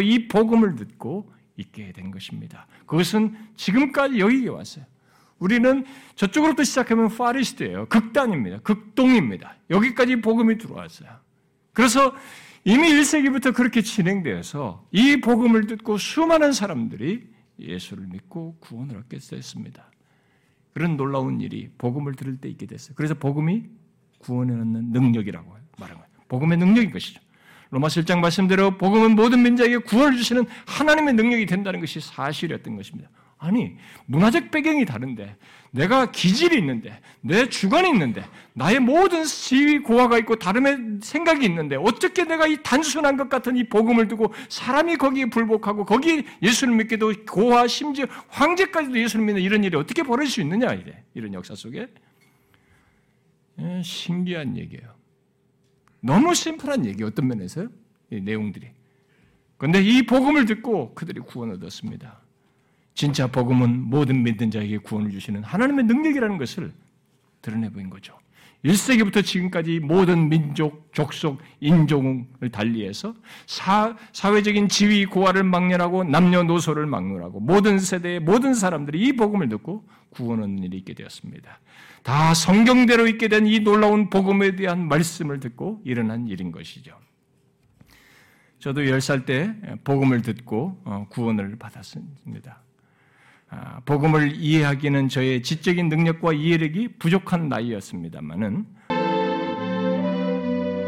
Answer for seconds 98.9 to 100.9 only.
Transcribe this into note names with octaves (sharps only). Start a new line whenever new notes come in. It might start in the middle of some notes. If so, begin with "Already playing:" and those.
Already playing: F#2 E3 B3 A4 C5
A2 F#3 C4 A4 C5
B4 D5
F#2 F#3 B3 B4 D5